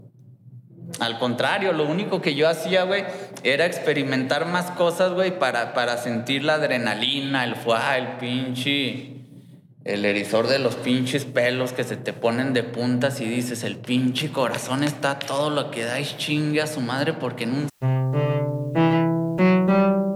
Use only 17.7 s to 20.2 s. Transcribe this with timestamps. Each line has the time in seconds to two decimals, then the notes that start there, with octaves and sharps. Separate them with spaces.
17.82 C3
18.13 D3
18.75 E3
19.38 F#3
19.68 G3